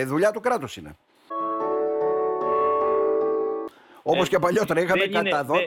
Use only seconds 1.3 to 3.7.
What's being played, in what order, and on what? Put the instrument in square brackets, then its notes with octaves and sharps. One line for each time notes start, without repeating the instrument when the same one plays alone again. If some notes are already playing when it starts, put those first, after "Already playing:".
Already playing: [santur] E4 A4 C#5 E5
A3
D4 F#4 A4
A3
F#3 F#4 A4
F#3
G3 A4 C#5
D4
E4 G4 B4
C#4
A3 G4
E4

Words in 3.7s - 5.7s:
Όπως Ε, και παλιότερα είχαμε δεν είναι- καταδότες.